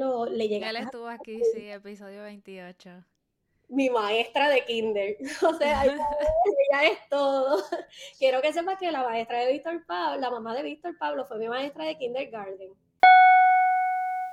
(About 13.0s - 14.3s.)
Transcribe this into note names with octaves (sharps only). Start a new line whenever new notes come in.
F#5